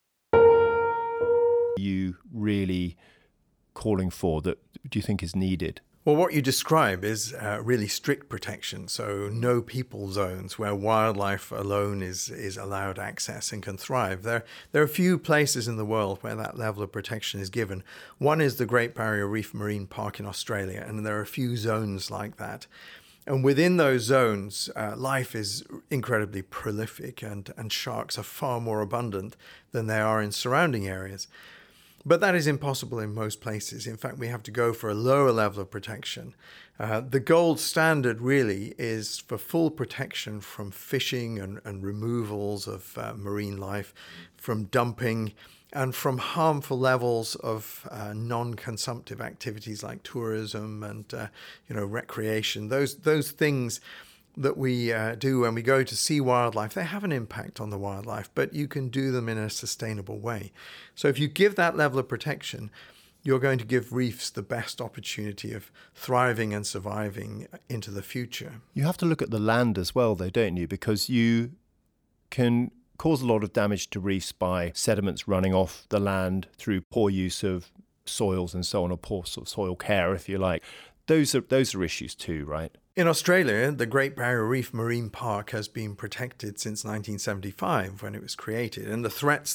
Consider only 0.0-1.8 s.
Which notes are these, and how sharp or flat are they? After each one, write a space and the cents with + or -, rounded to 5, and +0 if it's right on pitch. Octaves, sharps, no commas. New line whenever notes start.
A#4 -15
A#4 +35